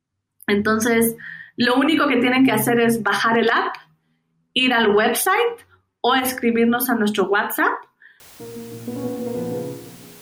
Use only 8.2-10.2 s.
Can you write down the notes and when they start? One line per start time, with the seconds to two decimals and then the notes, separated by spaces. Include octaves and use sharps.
8.40 A#2 A#3
8.56 A#2
8.72 A#2
8.87 A#2 B3
8.96 C#4
9.03 A#2 B3
9.19 A#2
9.26 A#3
9.34 F3 B3
9.51 C#3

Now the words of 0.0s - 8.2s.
Entonces, lo único que tienen que hacer es bajar el app, ir al website o escribirnos a nuestro WhatsApp